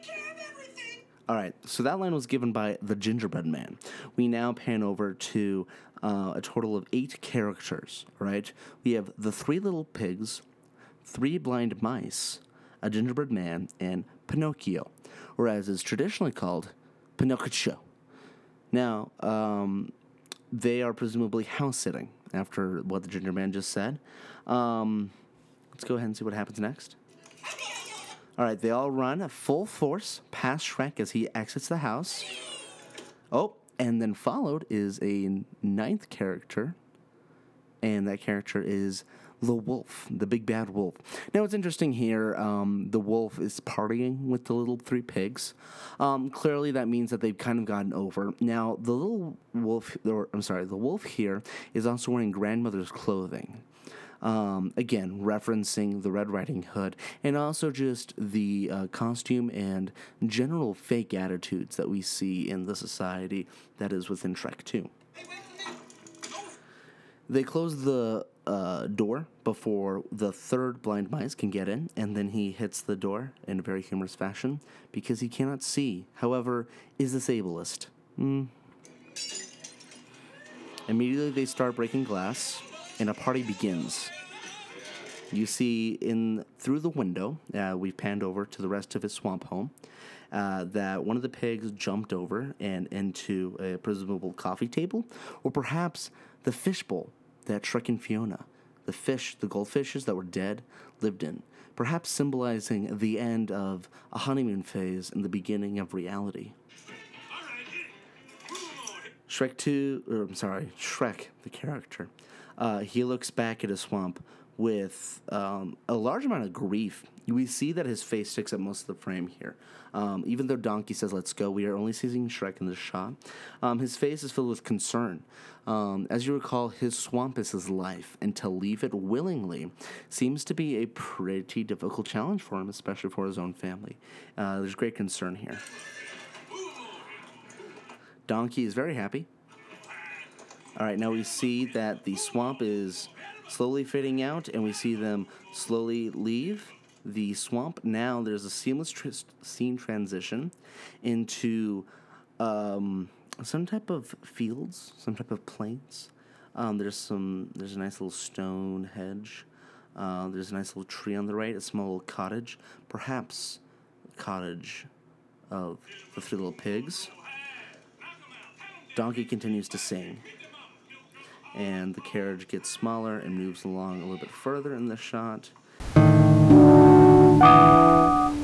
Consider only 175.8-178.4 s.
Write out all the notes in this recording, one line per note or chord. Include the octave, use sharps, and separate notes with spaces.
A2 D3 D#3
D4 F#4
E3 F#5 D6 D#6